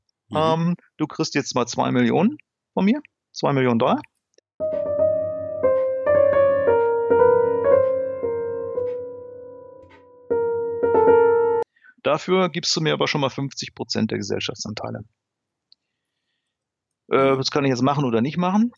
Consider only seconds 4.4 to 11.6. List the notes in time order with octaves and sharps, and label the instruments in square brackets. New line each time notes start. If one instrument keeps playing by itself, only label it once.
[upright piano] D#5
D5
D5
D#5
C5
D5
C#5
C#5
A#4
A#4
B4
C#5
C5
A#4
B4
A#4
A#4
A4
A#4